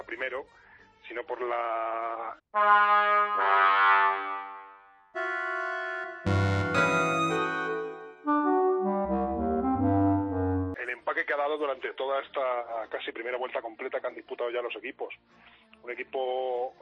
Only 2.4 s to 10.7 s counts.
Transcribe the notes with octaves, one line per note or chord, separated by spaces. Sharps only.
G#3
G2
F4 F#4 E5
G2 E3 F#4 F5
C#4 E4 B4 D#6
F#4 A4 G5
D4
F#4
G3
C2
D#2
C4
G2
F#2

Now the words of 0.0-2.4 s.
primero, sino por la,